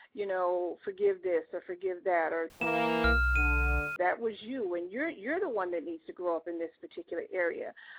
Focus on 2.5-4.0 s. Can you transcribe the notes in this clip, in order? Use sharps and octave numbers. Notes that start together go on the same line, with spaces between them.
E3 A#3 E7
B1 F6
D3 D#7